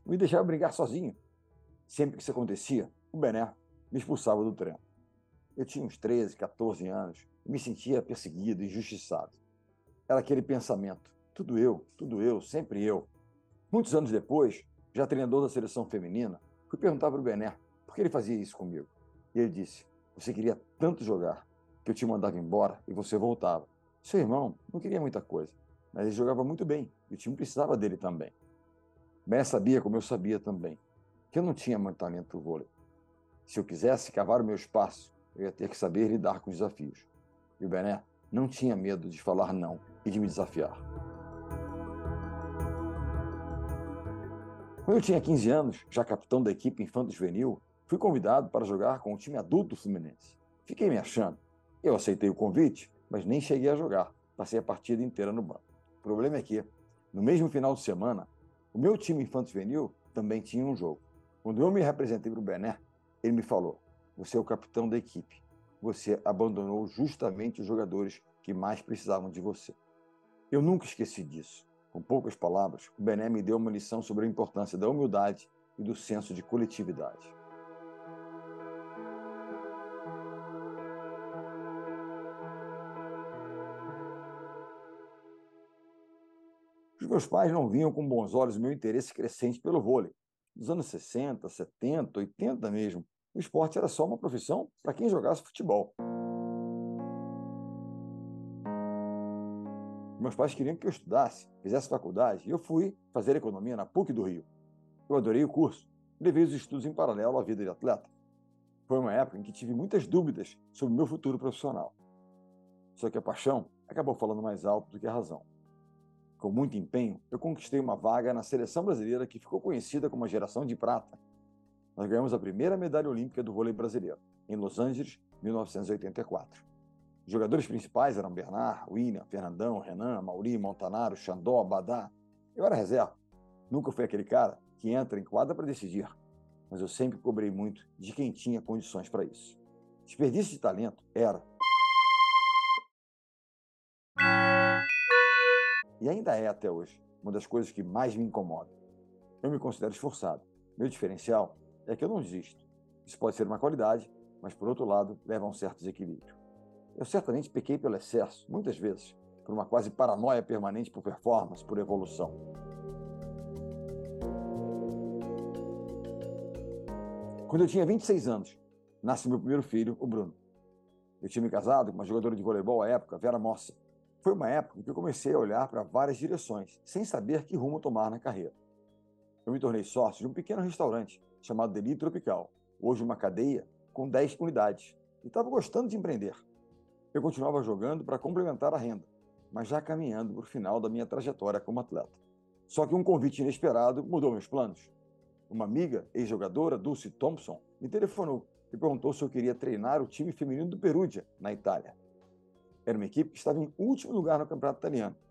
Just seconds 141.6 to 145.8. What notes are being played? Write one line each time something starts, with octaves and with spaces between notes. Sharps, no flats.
C6
A2 F#3 C#4 F#6 B6 E7
D#7
B4 C#6 A6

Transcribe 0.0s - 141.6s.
Me deixava brincar sozinho. Sempre que isso acontecia, o Bené me expulsava do treino. Eu tinha uns 13, 14 anos e me sentia perseguido, injustiçado. Era aquele pensamento: tudo eu, tudo eu, sempre eu. Muitos anos depois, já treinador da seleção feminina, fui perguntar para o Bené por que ele fazia isso comigo. E ele disse: Você queria tanto jogar que eu te mandava embora e você voltava. Seu irmão não queria muita coisa, mas ele jogava muito bem e o time precisava dele também. Bené sabia como eu sabia também que eu não tinha muito talento para o vôlei. Se eu quisesse cavar o meu espaço, eu ia ter que saber lidar com os desafios. E o Bené não tinha medo de falar não e de me desafiar. Quando eu tinha 15 anos, já capitão da equipe Infanto Juvenil, fui convidado para jogar com o time adulto Fluminense. Fiquei me achando. Eu aceitei o convite, mas nem cheguei a jogar. Passei a partida inteira no banco. O problema é que, no mesmo final de semana, o meu time Infanto Juvenil também tinha um jogo. Quando eu me representei para o Bené, ele me falou: Você é o capitão da equipe. Você abandonou justamente os jogadores que mais precisavam de você. Eu nunca esqueci disso. Com poucas palavras, o Bené me deu uma lição sobre a importância da humildade e do senso de coletividade. Os meus pais não viam com bons olhos o meu interesse crescente pelo vôlei nos anos 60, 70, 80 mesmo, o esporte era só uma profissão para quem jogasse futebol. Meus pais queriam que eu estudasse, fizesse faculdade, e eu fui fazer economia na PUC do Rio. Eu adorei o curso, levei os estudos em paralelo à vida de atleta. Foi uma época em que tive muitas dúvidas sobre o meu futuro profissional. Só que a paixão acabou falando mais alto do que a razão. Com muito empenho, eu conquistei uma vaga na seleção brasileira que ficou conhecida como a Geração de Prata. Nós ganhamos a primeira medalha olímpica do vôlei brasileiro, em Los Angeles, 1984. Os jogadores principais eram Bernard, William, Fernandão, Renan, Mauri, Montanaro, Xandó, Badá. Eu era reserva. Nunca fui aquele cara que entra em quadra para decidir, mas eu sempre cobrei muito de quem tinha condições para isso. Desperdício de talento era,